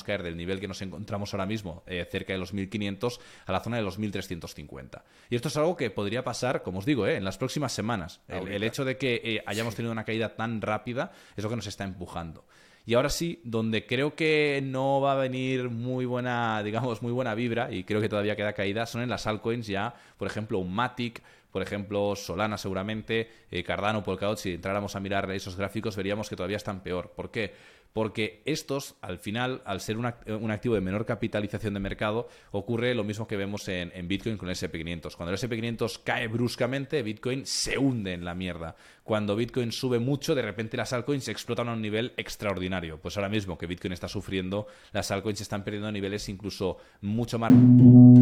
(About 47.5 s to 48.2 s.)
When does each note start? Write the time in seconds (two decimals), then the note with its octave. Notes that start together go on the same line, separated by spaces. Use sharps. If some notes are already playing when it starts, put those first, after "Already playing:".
Already playing: B2
47.79 B2